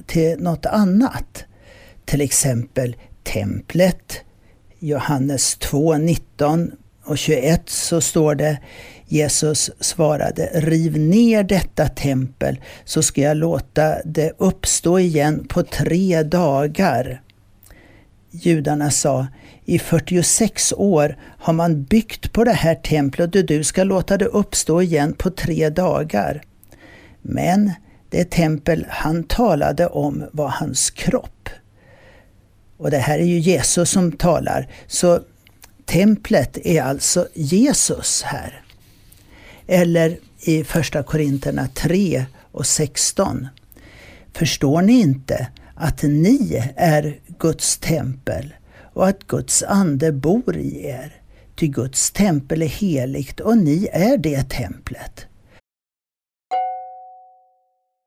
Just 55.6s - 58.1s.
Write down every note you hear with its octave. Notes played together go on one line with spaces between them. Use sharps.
C5 F#5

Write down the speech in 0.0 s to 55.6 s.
till något annat. Till exempel templet, Johannes 2.19 och 21 så står det Jesus svarade, riv ner detta tempel så ska jag låta det uppstå igen på tre dagar. Judarna sa, i 46 år har man byggt på det här templet och du ska låta det uppstå igen på tre dagar. Men det tempel han talade om var hans kropp. Och det här är ju Jesus som talar, så templet är alltså Jesus här. Eller i Första Korinterna 3 och 16. Förstår ni inte att ni är Guds tempel och att Guds ande bor i er? Ty Guds tempel är heligt och ni är det templet.